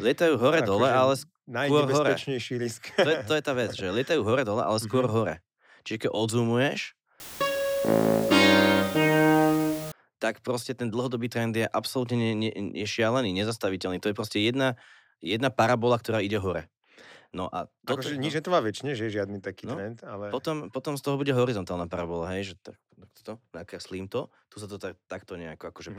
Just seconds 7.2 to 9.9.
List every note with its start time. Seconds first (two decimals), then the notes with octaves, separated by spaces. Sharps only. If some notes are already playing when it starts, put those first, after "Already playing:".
7.40 C#5
7.84 A1
8.30 G2 C#4 D#4 F4
8.95 D#3 D#4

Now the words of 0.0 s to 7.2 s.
Lietajú hore, ako dole, ale skôr hore. risk. To je, to je tá vec, že lietajú hore, dole, ale skôr mm-hmm. hore. Čiže keď odzumuješ,